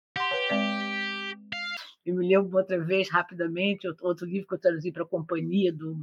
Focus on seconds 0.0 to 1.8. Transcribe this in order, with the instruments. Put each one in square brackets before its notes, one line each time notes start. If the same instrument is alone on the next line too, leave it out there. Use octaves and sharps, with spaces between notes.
[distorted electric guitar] G4 [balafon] F#5 C6
[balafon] B4 C#5
G#3 C4 D5
[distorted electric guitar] F5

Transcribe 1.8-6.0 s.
Eu me lembro outra vez, rapidamente, outro livro que eu traduzi para a companhia, do